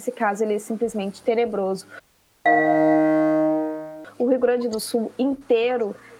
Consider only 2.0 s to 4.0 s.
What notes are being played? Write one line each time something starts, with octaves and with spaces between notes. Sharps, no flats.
D#3 F5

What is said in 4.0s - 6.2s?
O Rio Grande do Sul inteiro